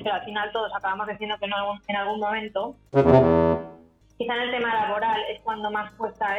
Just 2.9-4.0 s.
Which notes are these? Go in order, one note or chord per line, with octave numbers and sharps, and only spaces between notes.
C#3
E2
C3
E2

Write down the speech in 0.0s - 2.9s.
pero al final todos acabamos diciendo que no en algún momento.